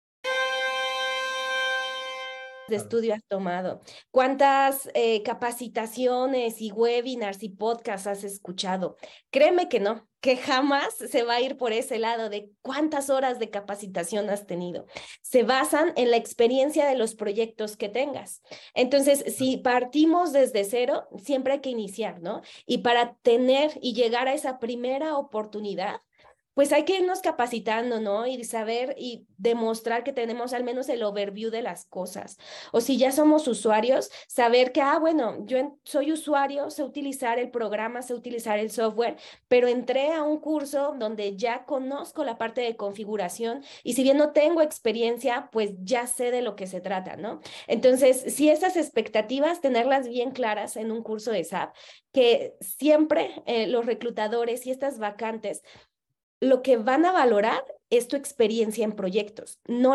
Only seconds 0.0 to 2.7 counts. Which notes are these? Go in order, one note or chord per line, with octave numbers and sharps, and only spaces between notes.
C5 G5